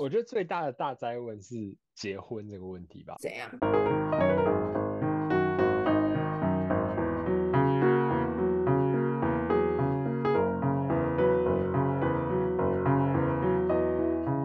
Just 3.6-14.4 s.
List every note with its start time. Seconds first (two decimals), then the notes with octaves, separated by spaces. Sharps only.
3.62 G#1 A#4
3.74 G#4
3.86 D#3 A#4
4.12 D#5
4.18 F#2 C#5
4.29 B4
4.38 A#4
4.46 G#1 G#4
4.75 G#1
5.02 D#3
5.30 F#2 F#4
5.59 G#1 F#4
5.86 G#1 D#4
6.15 D#3
6.42 F#2
6.70 G#1
6.98 E2
7.26 F#3
7.54 C#3
7.82 A#3 F#4
8.11 E2
8.38 F#3
8.67 C#3
8.94 A#3
9.22 E2
9.50 F#3 G#4
9.79 C#3
10.06 A#3
10.25 G#4
10.35 F#1 A#4
10.62 C#3
10.90 E2
11.18 F#3 B4
11.46 F#1
11.74 C#3
12.02 E2 B4
12.30 F#3
12.59 F#1
12.86 C#3
13.14 E2
13.42 F#3
13.69 E2 D#5
13.99 E3
14.27 C#3